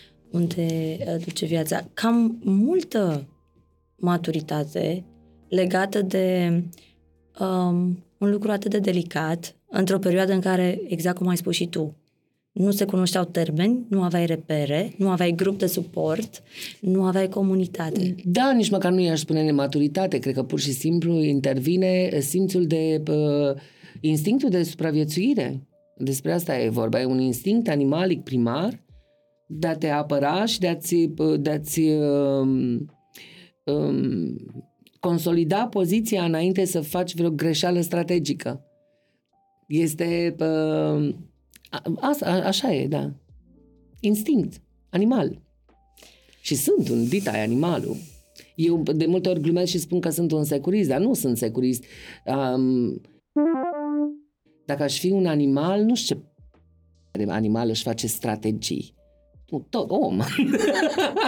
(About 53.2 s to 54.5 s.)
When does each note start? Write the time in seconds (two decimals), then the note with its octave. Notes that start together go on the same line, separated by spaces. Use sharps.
53.36 D4
53.45 E4
53.54 C4
53.63 F4
53.72 D4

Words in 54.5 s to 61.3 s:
dacă aș fi un animal, nu știu ce animal își face strategii. Nu, tot om.